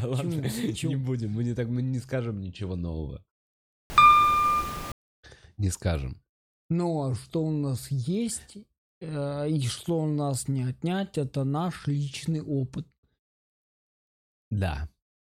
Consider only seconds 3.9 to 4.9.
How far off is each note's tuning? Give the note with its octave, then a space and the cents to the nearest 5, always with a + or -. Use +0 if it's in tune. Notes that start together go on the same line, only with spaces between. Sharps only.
D6 +35